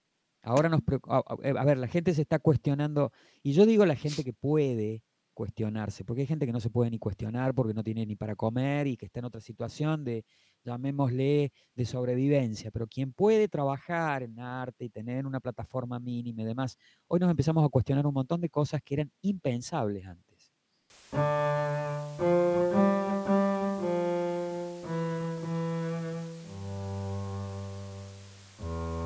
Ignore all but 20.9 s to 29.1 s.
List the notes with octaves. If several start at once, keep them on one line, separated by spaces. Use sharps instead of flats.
D3
F3
G3
G3
F3
E3
E3
G2
E2